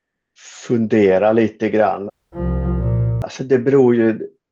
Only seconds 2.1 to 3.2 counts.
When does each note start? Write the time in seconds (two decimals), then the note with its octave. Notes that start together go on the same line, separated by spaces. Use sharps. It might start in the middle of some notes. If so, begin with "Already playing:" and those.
2.34 C2 F3
2.78 A#2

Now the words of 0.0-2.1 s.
fundera lite grann.